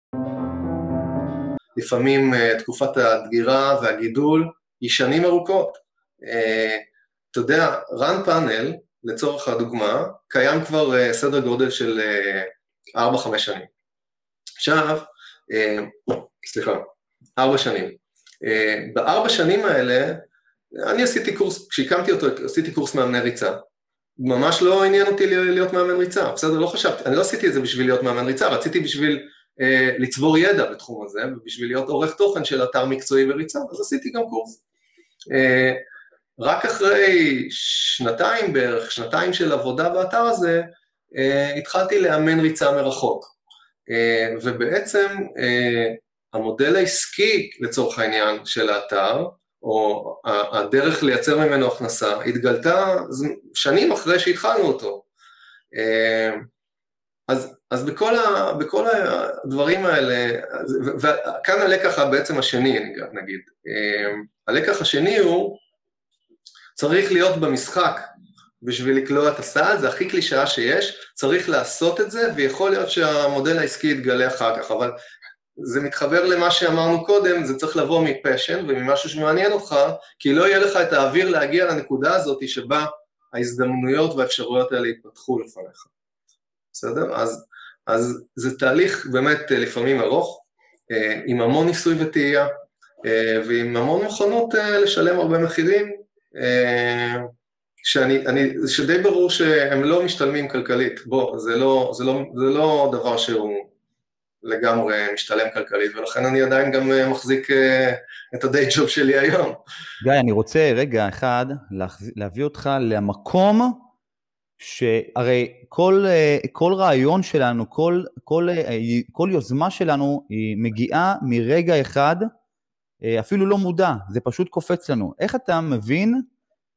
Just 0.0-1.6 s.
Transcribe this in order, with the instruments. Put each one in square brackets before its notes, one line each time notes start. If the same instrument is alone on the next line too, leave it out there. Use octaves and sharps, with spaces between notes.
[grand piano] C3 [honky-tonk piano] C4
[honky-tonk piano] C#4
[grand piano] F2 [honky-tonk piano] C4
[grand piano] E3
C3
[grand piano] C#3 [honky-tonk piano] D4